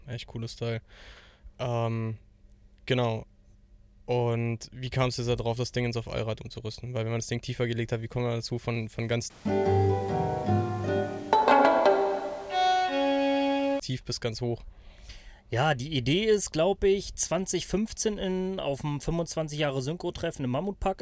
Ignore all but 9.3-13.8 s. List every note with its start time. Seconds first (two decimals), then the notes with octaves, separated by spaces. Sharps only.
9.45 A3 D4 G4
9.65 G2 G4 G#4
9.89 B4
10.08 D2 B2 E3 A#4
10.46 G#2 F4
10.84 D4 G4 D#5
11.33 A4
11.48 C#4 D4 C5
11.65 E4
11.86 G3
12.51 F#4
12.91 C#4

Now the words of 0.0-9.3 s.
Echt cooles Teil. Ähm, genau. Und wie kamst du jetzt da drauf, das Ding ins auf Allrad umzurüsten? Weil wenn man das Ding tiefer gelegt hat, wie kommt man dazu, von, von ganz